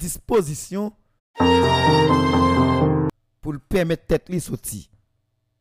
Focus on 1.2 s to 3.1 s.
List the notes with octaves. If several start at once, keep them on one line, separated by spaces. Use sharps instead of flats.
F2 A#4 A#5
C3
D#3
F2 C5 C6
F2
C3
D#3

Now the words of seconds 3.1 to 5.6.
pour le permettre tête li.